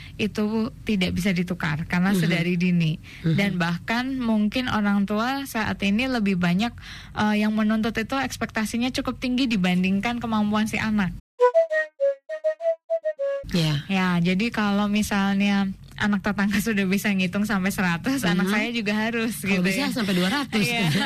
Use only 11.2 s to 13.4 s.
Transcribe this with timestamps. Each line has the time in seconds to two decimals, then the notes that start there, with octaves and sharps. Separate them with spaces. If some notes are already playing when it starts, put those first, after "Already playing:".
11.40 B4
11.54 E5
11.71 D#5
12.00 C#5
12.29 D#5
12.45 D#5
12.60 E5
12.89 E5
13.04 D#5
13.18 C#5